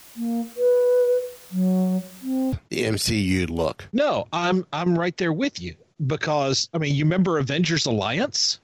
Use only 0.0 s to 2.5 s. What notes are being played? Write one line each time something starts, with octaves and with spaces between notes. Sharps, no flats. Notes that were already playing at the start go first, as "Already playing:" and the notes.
A#3
B4
F#3
C4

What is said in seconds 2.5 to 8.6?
the MCU look. No, I'm I'm right there with you because I mean, you remember Avengers Alliance?